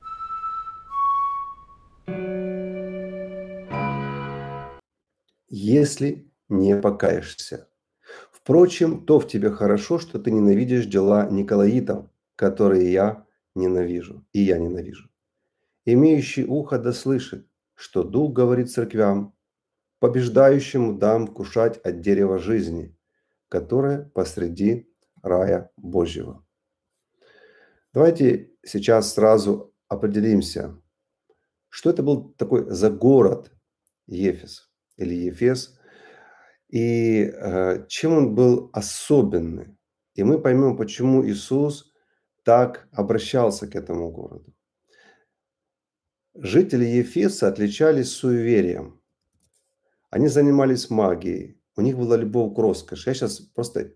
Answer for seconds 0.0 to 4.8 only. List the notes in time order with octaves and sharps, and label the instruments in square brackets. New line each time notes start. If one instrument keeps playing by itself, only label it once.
[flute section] E6
C#6
[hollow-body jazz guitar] F#3 [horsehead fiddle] D5
[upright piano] C#2 B5 D7 [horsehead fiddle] G#4 B4